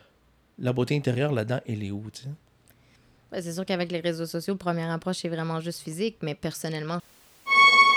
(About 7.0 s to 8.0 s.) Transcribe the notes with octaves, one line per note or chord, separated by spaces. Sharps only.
C#6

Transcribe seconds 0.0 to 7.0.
la beauté intérieure là-dedans, elle est où? Tu sais? Ben, c'est sûr qu'avec les réseaux sociaux, première approche, c'est vraiment juste physique, mais personnellement,